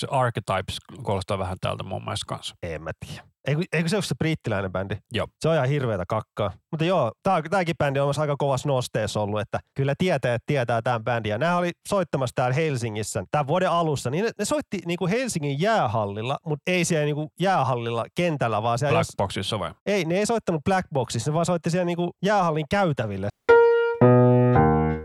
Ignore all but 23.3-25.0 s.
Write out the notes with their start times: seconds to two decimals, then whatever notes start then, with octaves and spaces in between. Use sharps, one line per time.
23.49 A#4
24.01 B2
24.55 D#2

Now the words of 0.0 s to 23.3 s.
se Archetypes, kuulostaa vähän täältä mun mielestä kanssa. en mä tiedä. Eikö, eikö se ole se brittiläinen bändi? Joo. Se on ihan hirveätä kakkaa. Mutta joo, tää, tääkin bändi on myös aika kovassa nosteessa ollut, että kyllä tietää, että tietää tämän bändin. Ja nämä oli soittamassa täällä Helsingissä tämän vuoden alussa. Niin ne, ne soitti niinku Helsingin jäähallilla, mutta ei siellä niinku jäähallilla kentällä, vaan siellä... Blackboxissa vai? ei, ne ei soittanut Black Boxissa, ne vaan soitti siellä niinku jäähallin käytävillä.